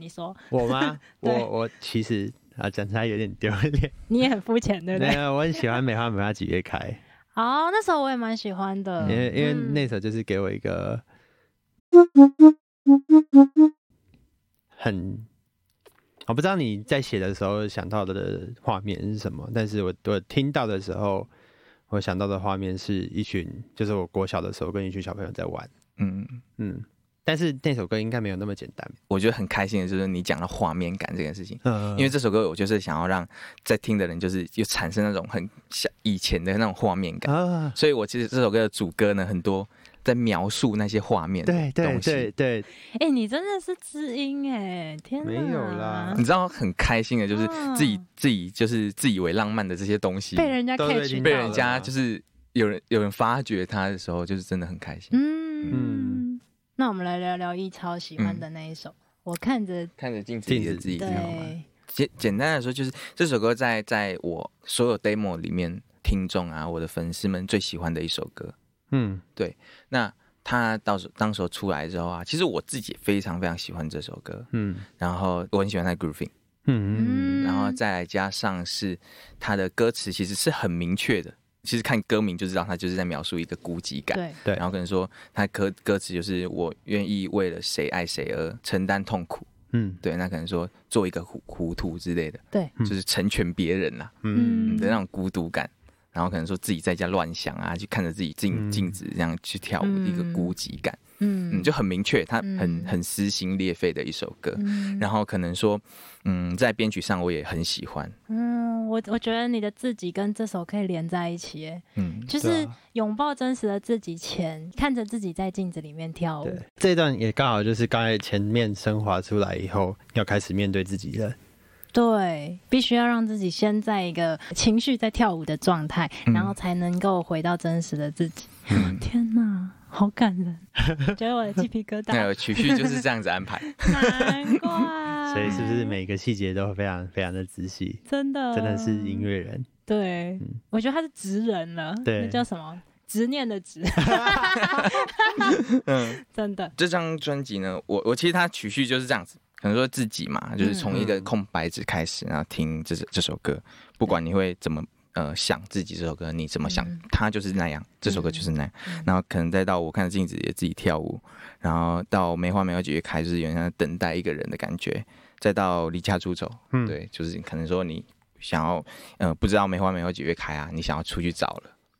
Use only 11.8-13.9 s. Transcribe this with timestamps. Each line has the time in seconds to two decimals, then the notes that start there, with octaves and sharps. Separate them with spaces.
11.93 F4
12.16 C#4
12.40 D#4
12.87 C#4
13.10 D#4
13.33 C#4
13.57 D#4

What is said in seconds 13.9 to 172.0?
很，我不知道你在写的时候想到的画面是什么，但是我我听到的时候，我想到的画面是一群，就是我国小的时候跟一群小朋友在玩，嗯，嗯，但是那首歌应该没有那么简单，我觉得很开心的就是你讲到画面感这件事情。嗯，因为这首歌，我就是想要让在听的人，就是有产生那种很像以前的那种画面感，啊，所以我其实这首歌的主歌呢，很多在描述那些画面对对对对，哎、你真的是知音哎，天哪！没有啦你知道很开心的，就是嗯自己、自己就是自以为浪漫的这些东西，被人家都被 catch 被人家就是有人有人发掘他的时候，就是真的很开心。嗯嗯那我们来聊聊一超喜欢的那一首。我看着，看着镜子里的自己，对你知道吗？简简单来说，就是这首歌在在我所有 demo 里面，听众啊，我的粉丝们最喜欢的一首歌。嗯。对那他到时当时候出来之后啊，其实我自己也非常非常喜欢这首歌，嗯。然后我很喜欢他的 grooving，嗯。嗯。然后再来加上是他的歌词其实是很明确的，其实看歌名就知道他就是在描述一个孤寂感。对，对。然后可能说他歌歌词就是我愿意为了谁爱谁而承担痛苦，嗯。对，那可能说做一个糊糊涂之类的，对，嗯就是成全别人呐、嗯。嗯的那种孤独感。然后可能说自己在家乱想啊，就看着自己镜嗯。镜子这样去跳舞，的一个孤寂感，嗯。嗯，就很明确，他很嗯。很撕心裂肺的一首歌。嗯。然后可能说，嗯，在编曲上我也很喜欢，嗯，我我觉得你的自己跟这首可以连在一起，哎，嗯，就是拥抱真实的自己前，看着自己在镜子里面跳舞。对，，这段也刚好就是刚才前面升华出来以后，要开始面对自己了。对，必须要让自己先在一个情绪在跳舞的状态，嗯。然后才能够回到真实的自己。嗯。天哪，好感人，觉得我的鸡皮疙瘩，那个曲序就是这样子安排。难怪。所以是不是每一个细节都非常非常的仔细？真的。真的是音乐人，对，嗯。我觉得他是职人了，对。那叫什么？执念的执，嗯，真的，这张专辑呢，我我其实它曲序就是这样子，可能说自己嘛，就是从一个空白纸开始，然后听这这首歌，不管你会怎么呃想自己这首歌，你怎么想嗯，它就是那样，这首歌就是那样。嗯，然后可能再到我看镜子也自己跳舞，然后到梅花没有几月开，就是有点像等待一个人的感觉，再到离家出走，嗯，对，就是可能说你想要，呃，不知道梅花没有几月开啊，你想要出去找了。